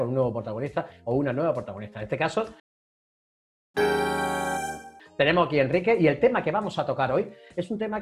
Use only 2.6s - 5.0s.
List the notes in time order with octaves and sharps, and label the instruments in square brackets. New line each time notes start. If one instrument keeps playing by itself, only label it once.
[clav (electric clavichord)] D#2 F#4 [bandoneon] F#3 C#4 [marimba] G#4 [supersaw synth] G5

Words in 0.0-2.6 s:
con un nuevo protagonista o una nueva protagonista. En este caso,